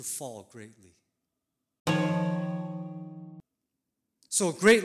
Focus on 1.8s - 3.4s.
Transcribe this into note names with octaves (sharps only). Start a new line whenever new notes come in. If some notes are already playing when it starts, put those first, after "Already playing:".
D#3 F3 C#5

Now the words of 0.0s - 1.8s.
fall greatly.